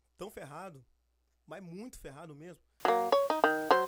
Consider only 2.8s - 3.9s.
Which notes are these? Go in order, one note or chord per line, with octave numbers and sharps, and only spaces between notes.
F#3 A#3
C#5
D#4
D#3
F#3 C5